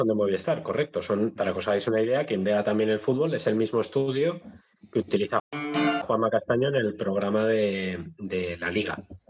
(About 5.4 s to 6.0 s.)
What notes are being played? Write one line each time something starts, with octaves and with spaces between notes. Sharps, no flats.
D3
F3 A3 D4
F5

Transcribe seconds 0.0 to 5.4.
son de Movistar, correcto. Son, para que os hagáis una idea, quien vea también el fútbol es el mismo estudio que utiliza